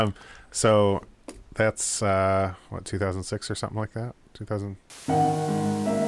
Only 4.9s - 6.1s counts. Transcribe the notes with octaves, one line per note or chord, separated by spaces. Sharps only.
D#3 F#5
G#2
A#3 E5